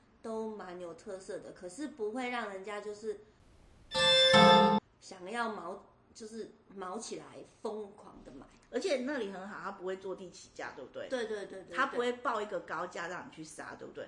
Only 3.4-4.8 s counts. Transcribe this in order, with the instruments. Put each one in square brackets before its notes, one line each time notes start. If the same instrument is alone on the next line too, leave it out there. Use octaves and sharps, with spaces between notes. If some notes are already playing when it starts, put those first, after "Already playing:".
[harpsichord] D4 A5 [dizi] C5 [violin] A6
[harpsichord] C2 G#2 F3 [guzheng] A4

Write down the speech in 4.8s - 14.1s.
想要毛，就是毛起来疯狂的买。而且那里很好，它不会坐地起价，对不对？对对对对，它不会报一个高价让你去杀，对不对？